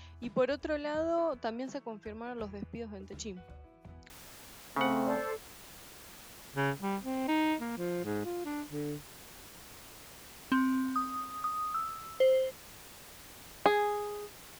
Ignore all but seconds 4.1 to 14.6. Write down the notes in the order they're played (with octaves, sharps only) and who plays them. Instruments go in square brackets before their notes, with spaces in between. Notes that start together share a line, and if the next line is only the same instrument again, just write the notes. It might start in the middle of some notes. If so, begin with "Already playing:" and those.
[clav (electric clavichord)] C#3 F#5 [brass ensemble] A3 C4
[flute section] A4 C5 D5
[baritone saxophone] C#3
G3
C4
D#4
A#3
F3
G#2
F4
D4
D3
[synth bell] C4
D#6
D#6
E6
C5
[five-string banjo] G#4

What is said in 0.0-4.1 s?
Y por otro lado, también se confirmaron los despidos en Techín.